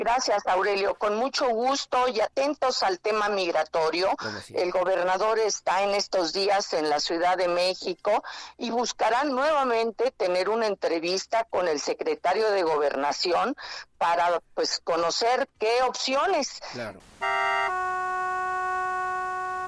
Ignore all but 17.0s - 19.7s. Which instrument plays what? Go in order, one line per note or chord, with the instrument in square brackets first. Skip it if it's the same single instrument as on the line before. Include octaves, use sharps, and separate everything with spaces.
[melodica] G4 E5 F5 A#5
F#4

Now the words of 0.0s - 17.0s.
Gracias, Aurelio. Con mucho gusto y atentos al tema migratorio. El gobernador está en estos días en la Ciudad de México y buscarán nuevamente tener una entrevista con el secretario de Gobernación para pues conocer qué opciones Claro.